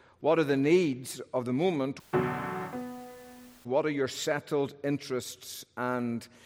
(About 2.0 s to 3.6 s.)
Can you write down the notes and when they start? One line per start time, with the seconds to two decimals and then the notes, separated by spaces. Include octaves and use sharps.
2.13 A1 F#2 B2 D3 F#4
2.73 B3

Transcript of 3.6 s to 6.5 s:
What are your settled interests and